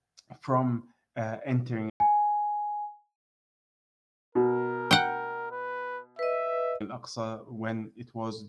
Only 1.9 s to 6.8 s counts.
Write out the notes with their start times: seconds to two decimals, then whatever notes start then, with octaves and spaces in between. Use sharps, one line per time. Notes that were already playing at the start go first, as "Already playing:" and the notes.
2.00 G#5
4.35 B2 A#4
4.91 F#5 G5
5.52 B4
6.19 B4 D#5 E5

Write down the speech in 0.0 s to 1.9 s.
from uh, entering